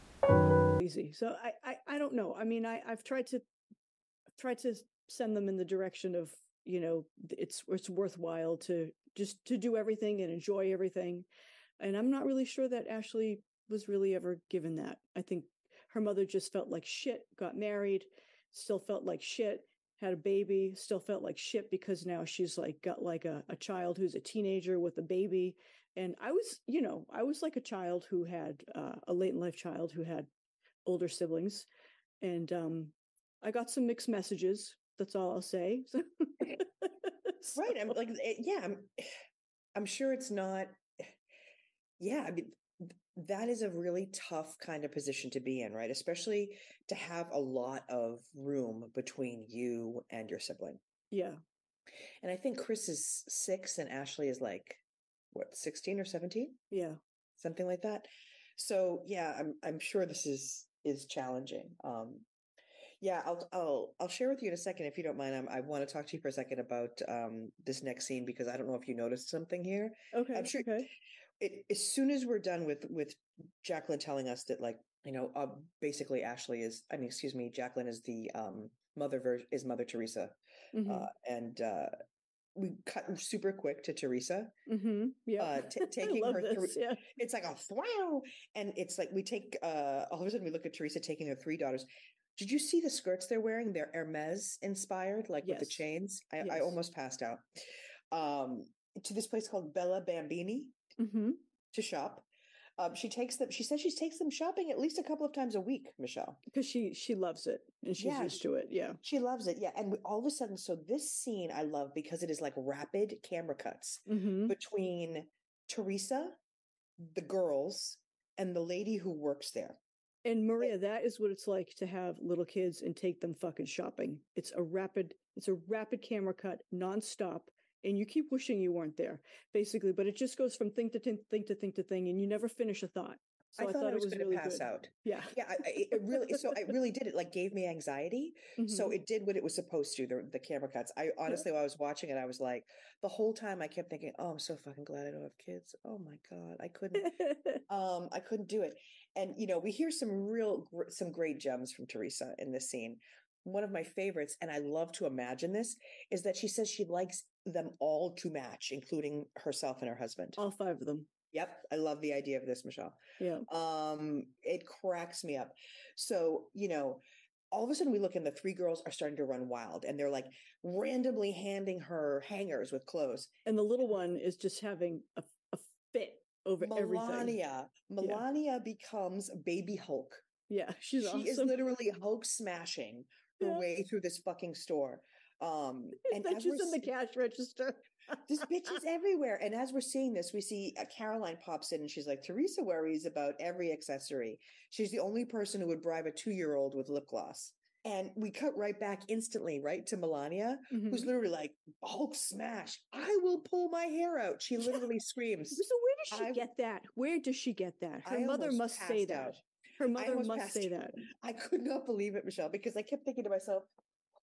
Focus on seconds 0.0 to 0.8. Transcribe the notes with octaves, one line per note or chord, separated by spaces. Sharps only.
C#5
F#2 D#3 B4
B4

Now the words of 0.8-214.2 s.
easy. So I, I, I don't know. I mean, I, I've tried to tried to send them in the direction of you know it's it's worthwhile to just to do everything and enjoy everything and i'm not really sure that ashley was really ever given that i think her mother just felt like shit got married still felt like shit had a baby still felt like shit because now she's like got like a, a child who's a teenager with a baby and i was you know i was like a child who had uh, a late in life child who had older siblings and um i got some mixed messages that's all I'll say. so. Right. I'm like, eh, yeah, I'm, I'm sure it's not. Yeah. I mean, that is a really tough kind of position to be in, right? Especially to have a lot of room between you and your sibling. Yeah. And I think Chris is six and Ashley is like, what, 16 or 17? Yeah. Something like that. So yeah, I'm I'm sure this is is challenging. Um yeah, I'll I'll I'll share with you in a second if you don't mind. I'm, i want to talk to you for a second about um, this next scene because I don't know if you noticed something here. Okay, I'm sure. Okay. It, as soon as we're done with with Jacqueline telling us that, like you know, uh, basically Ashley is, I mean, excuse me, Jacqueline is the um, mother ver- is Mother Teresa, mm-hmm. uh, and uh, we cut super quick to Teresa. Mm-hmm. Yeah, uh, t- taking her through. Yeah. It's like a wow, and it's like we take uh, all of a sudden we look at Teresa taking her three daughters. Did you see the skirts they're wearing? They're Hermes inspired, like yes. with the chains. I, yes. I, almost passed out. Um, to this place called Bella Bambini mm-hmm. to shop. Um, she takes them. She says she takes them shopping at least a couple of times a week, Michelle, because she she loves it and she's yeah, used to it. Yeah, she loves it. Yeah, and all of a sudden, so this scene I love because it is like rapid camera cuts mm-hmm. between Teresa, the girls, and the lady who works there. And Maria, that is what it's like to have little kids and take them fucking shopping. It's a rapid, it's a rapid camera cut, nonstop. And you keep wishing you weren't there, basically. But it just goes from thing to thing, thing to thing to thing, and you never finish a thought. So I, I thought, thought, it was, was going to really pass good. out. Yeah, yeah. I, it really, so it really did. It like gave me anxiety. Mm-hmm. So it did what it was supposed to. The, the camera cuts. I honestly, yeah. while I was watching it, I was like, the whole time I kept thinking, "Oh, I'm so fucking glad I don't have kids. Oh my god, I couldn't. um, I couldn't do it." And you know, we hear some real, some great gems from Teresa in this scene. One of my favorites, and I love to imagine this, is that she says she likes them all to match, including herself and her husband. All five of them. Yep, I love the idea of this, Michelle. Yeah. Um, it cracks me up. So, you know, all of a sudden we look and the three girls are starting to run wild and they're like randomly handing her hangers with clothes. And the little one is just having a, a fit over Milania, everything. Milania yeah. becomes baby Hulk. Yeah, she's she awesome. is literally Hulk smashing her yeah. way through this fucking store. Um, and bitches in the cash register. this bitch is everywhere. And as we're seeing this, we see uh, Caroline pops in and she's like, Teresa worries about every accessory. She's the only person who would bribe a two year old with lip gloss. And we cut right back instantly, right to Milania, mm-hmm. who's literally like, Hulk smash. I will pull my hair out. She literally screams. So where does she I, get that? Where does she get that? Her I mother must say that. Out. Her mother must say that. I could not believe it, Michelle, because I kept thinking to myself,